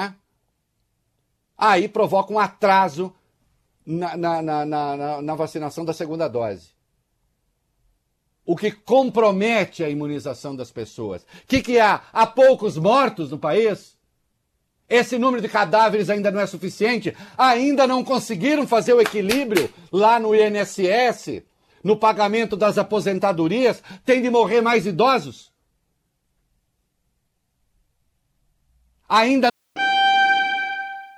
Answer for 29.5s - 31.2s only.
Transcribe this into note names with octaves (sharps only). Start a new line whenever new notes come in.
G5